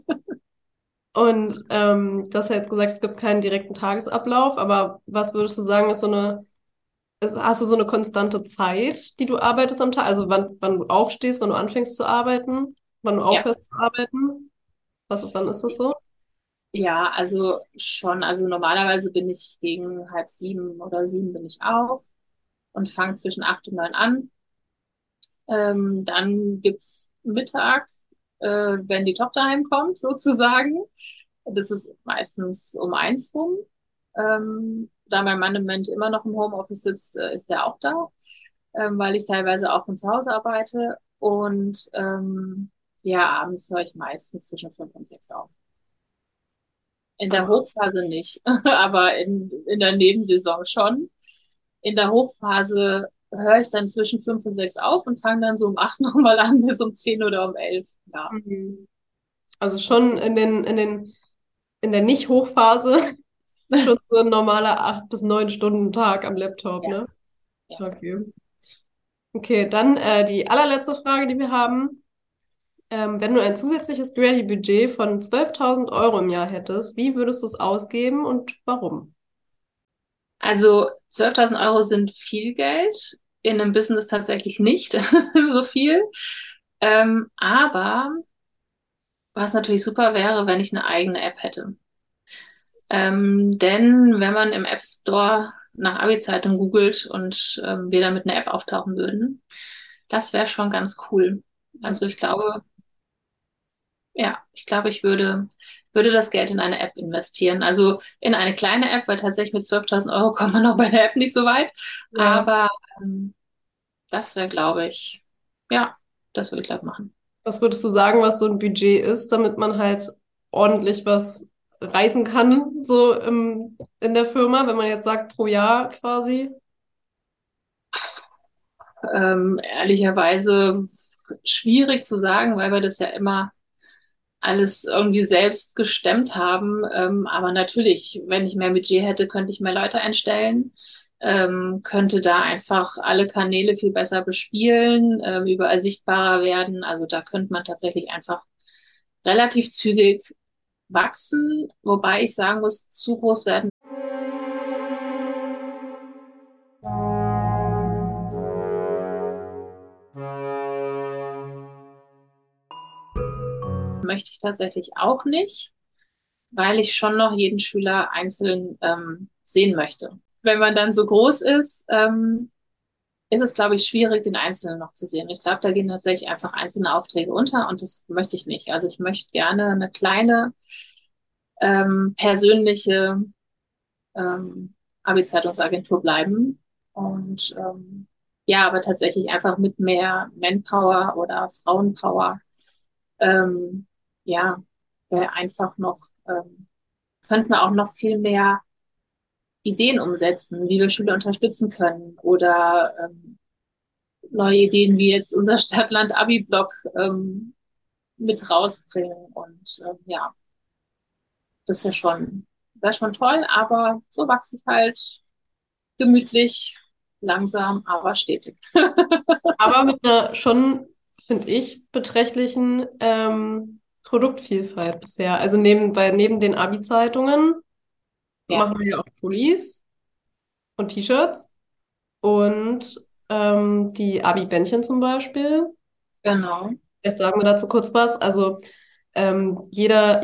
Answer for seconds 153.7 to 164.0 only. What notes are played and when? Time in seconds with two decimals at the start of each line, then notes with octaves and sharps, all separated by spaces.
153.87 C4 C#4 A4
156.84 A1 F3 G#3 F#5
158.31 F#2 G#4
160.16 C#3
162.71 B5
163.16 C3 G#4 A4 B4
163.62 F#2 C#6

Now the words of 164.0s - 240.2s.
möchte ich tatsächlich auch nicht, weil ich schon noch jeden Schüler einzeln ähm, sehen möchte. Wenn man dann so groß ist, ähm, ist es, glaube ich, schwierig, den Einzelnen noch zu sehen. Ich glaube, da gehen tatsächlich einfach einzelne Aufträge unter und das möchte ich nicht. Also ich möchte gerne eine kleine, ähm, persönliche ähm, Abi-Zeitungsagentur bleiben und ähm, ja, aber tatsächlich einfach mit mehr Manpower oder Frauenpower, ähm, ja, wäre einfach noch, ähm, könnten wir auch noch viel mehr Ideen umsetzen, wie wir Schüler unterstützen können oder ähm, neue Ideen wie jetzt unser Stadtland-Abi-Blog ähm, mit rausbringen. Und ähm, ja, das wäre schon, wäre schon toll, aber so wachse ich halt gemütlich, langsam, aber stetig. aber mit einer schon, finde ich, beträchtlichen ähm, Produktvielfalt bisher. Also neben, bei, neben den Abi-Zeitungen ja. machen wir ja auch Pullis und T-Shirts und ähm, die Abi-Bändchen zum Beispiel. Genau. Vielleicht sagen wir dazu kurz was. Also ähm, jeder